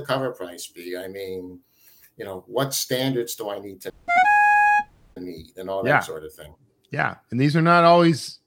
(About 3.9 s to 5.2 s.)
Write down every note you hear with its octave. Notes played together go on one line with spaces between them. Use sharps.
F5
F#5
G#5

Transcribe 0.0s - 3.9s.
cover price be i mean you know what standards do i need to